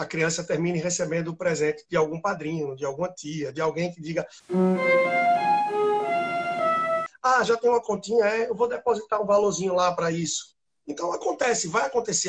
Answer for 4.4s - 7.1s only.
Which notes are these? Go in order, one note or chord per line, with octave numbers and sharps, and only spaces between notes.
F#3
C5
F5
G#5
G#4
F5
E5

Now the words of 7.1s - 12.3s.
Ah, já tem uma continha, é, eu vou depositar um valorzinho lá para isso. Então acontece, vai acontecer